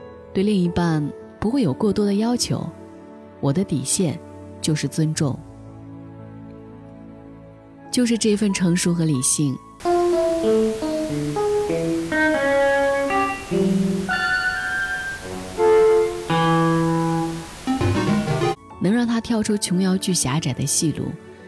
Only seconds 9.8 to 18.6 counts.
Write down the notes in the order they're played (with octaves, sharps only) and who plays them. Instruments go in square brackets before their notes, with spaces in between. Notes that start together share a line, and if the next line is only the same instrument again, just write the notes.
[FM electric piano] F4
E4
A3
D#4
D3
G#4
E3
[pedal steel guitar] D#4
C#4
G4
[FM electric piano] F3 G3
[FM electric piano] F#5 F6 A6 [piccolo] F#6
[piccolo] G6
[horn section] F#2
F4 A4
[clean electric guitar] E3
[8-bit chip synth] C4
G2 A#2 F4
G3 D#4 F#4
D#3 G#3
C3 D#3
F4 G#4 G5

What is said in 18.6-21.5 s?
能让他跳出琼瑶剧狭窄的戏路，